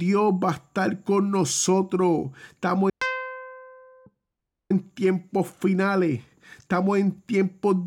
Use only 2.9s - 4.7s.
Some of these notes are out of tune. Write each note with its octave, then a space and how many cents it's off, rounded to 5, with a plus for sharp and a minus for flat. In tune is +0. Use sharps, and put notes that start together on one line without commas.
C5 -25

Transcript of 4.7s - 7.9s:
en tiempos finales. Estamos en tiempos